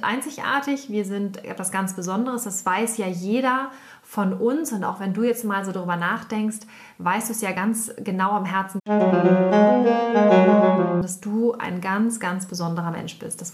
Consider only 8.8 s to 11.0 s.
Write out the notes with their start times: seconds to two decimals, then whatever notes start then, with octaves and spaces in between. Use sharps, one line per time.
8.88 G#3
9.00 F#3
9.12 F3
9.24 F#3
9.52 G#3
9.68 B3
9.84 A#3
10.15 G#3
10.30 F#3
10.47 G#3
10.62 F#3
10.78 F3